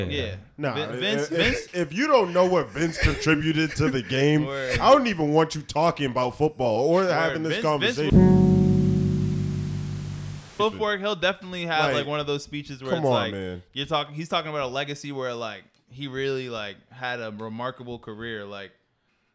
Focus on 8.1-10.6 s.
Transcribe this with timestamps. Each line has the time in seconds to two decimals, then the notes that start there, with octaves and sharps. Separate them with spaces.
8.12 G1 G#2 B2 F#3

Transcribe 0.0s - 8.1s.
yeah. Nah, Vin- Vince, if, Vince, if you don't know what Vince contributed to the game, Word. I don't even want you talking about football or having this Vince, conversation.